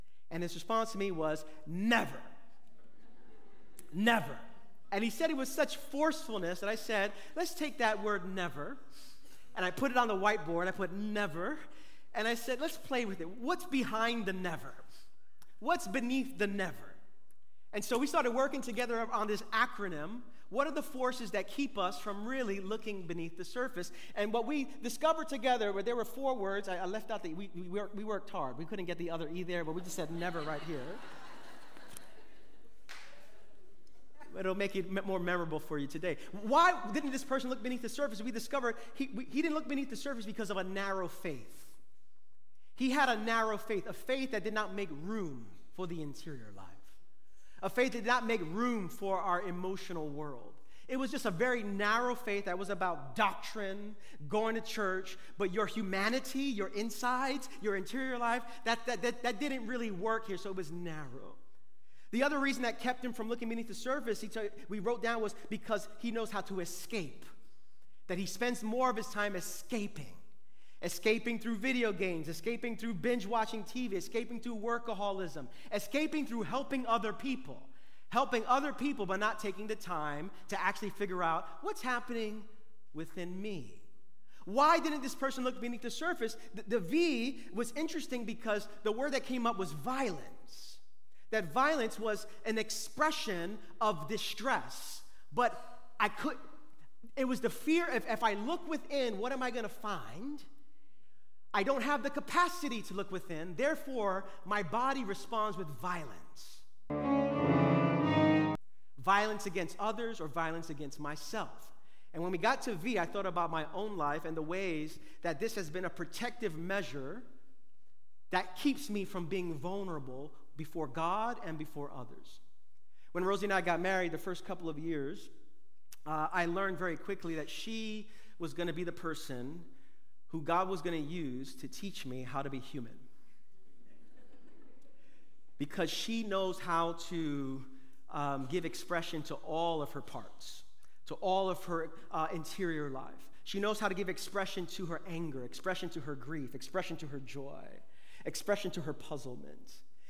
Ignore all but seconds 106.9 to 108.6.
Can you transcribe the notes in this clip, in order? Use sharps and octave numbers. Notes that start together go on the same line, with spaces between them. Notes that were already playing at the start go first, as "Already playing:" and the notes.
Already playing: D2 D3
C#4
F2 C#3 E3 D4
G#2 D#3 D#4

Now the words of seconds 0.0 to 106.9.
And his response to me was, Never. Never. And he said it with such forcefulness that I said, Let's take that word never. And I put it on the whiteboard, I put never. And I said, Let's play with it. What's behind the never? What's beneath the never? And so we started working together on this acronym. What are the forces that keep us from really looking beneath the surface? And what we discovered together, where there were four words, I, I left out the, we, we, worked, we worked hard. We couldn't get the other E there, but we just said never right here. It'll make it more memorable for you today. Why didn't this person look beneath the surface? We discovered he, we, he didn't look beneath the surface because of a narrow faith. He had a narrow faith, a faith that did not make room for the interior life a faith that did not make room for our emotional world. It was just a very narrow faith that was about doctrine, going to church, but your humanity, your insides, your interior life, that, that, that, that didn't really work here, so it was narrow. The other reason that kept him from looking beneath the surface, he t- we wrote down, was because he knows how to escape, that he spends more of his time escaping escaping through video games, escaping through binge watching TV, escaping through workaholism, escaping through helping other people, helping other people, but not taking the time to actually figure out what's happening within me. Why didn't this person look beneath the surface? The, the V was interesting because the word that came up was violence. That violence was an expression of distress, but I could, it was the fear of if I look within, what am I going to find? I don't have the capacity to look within, therefore, my body responds with violence